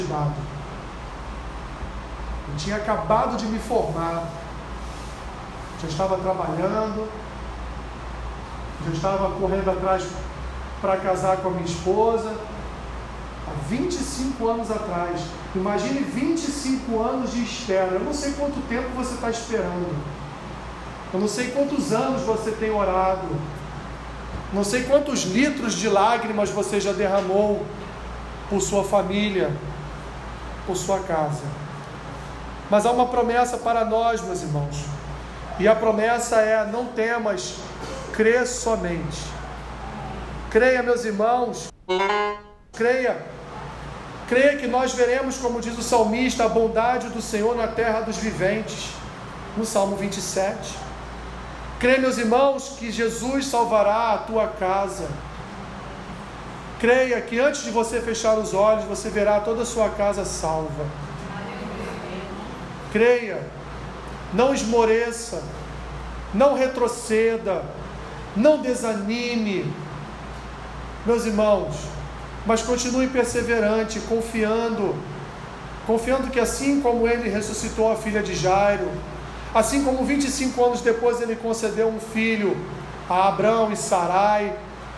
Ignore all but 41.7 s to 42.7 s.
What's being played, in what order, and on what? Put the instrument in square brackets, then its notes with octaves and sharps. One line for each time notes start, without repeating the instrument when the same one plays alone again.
[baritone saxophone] F#3
G3
G#3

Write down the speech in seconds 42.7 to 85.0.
creia. Creia que nós veremos, como diz o salmista, a bondade do Senhor na terra dos viventes, no Salmo 27. Creia, meus irmãos, que Jesus salvará a tua casa. Creia que antes de você fechar os olhos, você verá toda a sua casa salva. Creia, não esmoreça, não retroceda, não desanime, meus irmãos, mas continue perseverante, confiando, confiando que assim como ele ressuscitou a filha de Jairo, assim como 25 anos depois ele concedeu um filho a Abraão e Sarai,